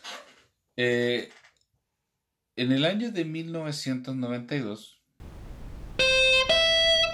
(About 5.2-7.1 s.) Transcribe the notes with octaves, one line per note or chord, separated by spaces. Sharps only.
C5
E5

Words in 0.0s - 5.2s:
Eh, en el año de 1992,